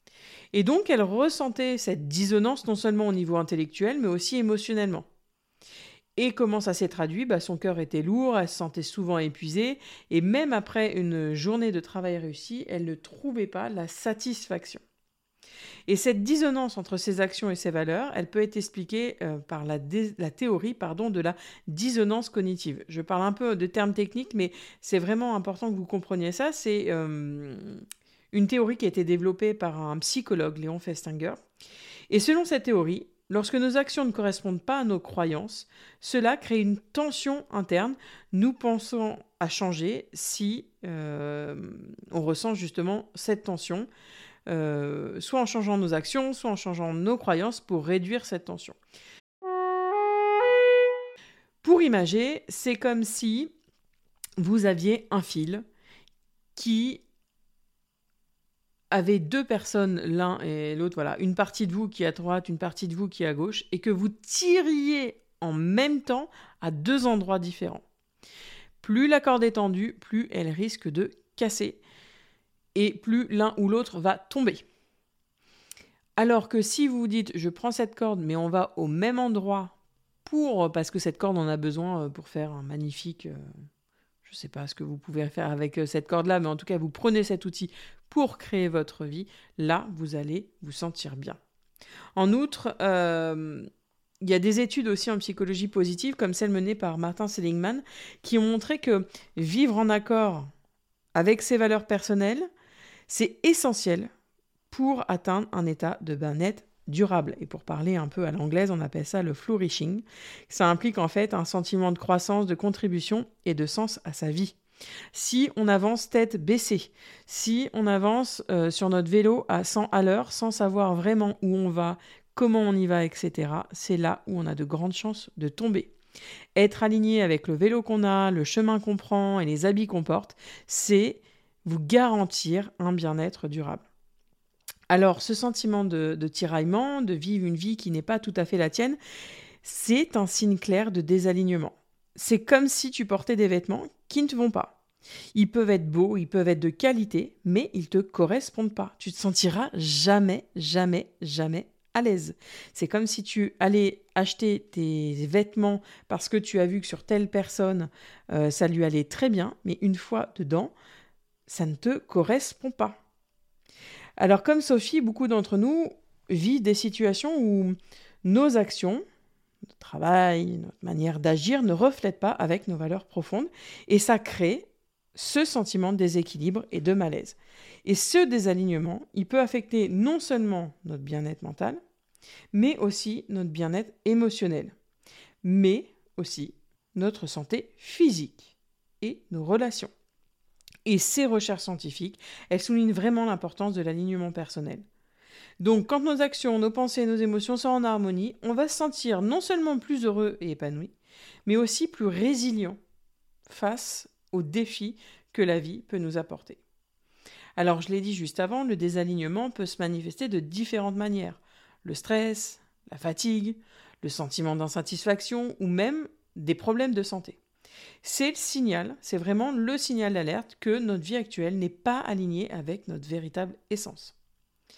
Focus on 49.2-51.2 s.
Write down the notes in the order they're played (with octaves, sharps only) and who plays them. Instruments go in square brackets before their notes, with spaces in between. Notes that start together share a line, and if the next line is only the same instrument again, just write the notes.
[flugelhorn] F#4
G#4
B4